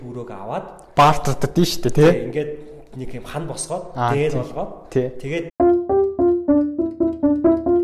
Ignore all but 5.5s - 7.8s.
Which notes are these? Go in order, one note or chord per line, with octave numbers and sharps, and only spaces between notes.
F4
G4
F4
D4
E4
E4
D4
E4
F4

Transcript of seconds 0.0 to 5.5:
өрөөг аваад баартардад нь шүү дээ тий. Ингээд нэг юм хан босгоод дээн болгоод тэгээд